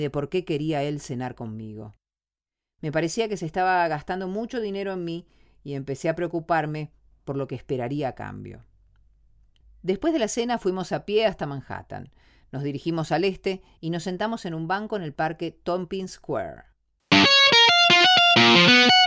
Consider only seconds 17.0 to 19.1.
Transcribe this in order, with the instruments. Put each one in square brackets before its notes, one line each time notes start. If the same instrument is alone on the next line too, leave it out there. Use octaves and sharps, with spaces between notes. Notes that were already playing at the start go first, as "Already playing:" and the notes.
[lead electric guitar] G2
C#5
A#4
F5
F4
F#5
F5
A#2
F3
B3
F#5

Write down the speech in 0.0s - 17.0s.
de por qué quería él cenar conmigo. Me parecía que se estaba gastando mucho dinero en mí y empecé a preocuparme por lo que esperaría a cambio. Después de la cena fuimos a pie hasta Manhattan. Nos dirigimos al este y nos sentamos en un banco en el parque Tompkins Square.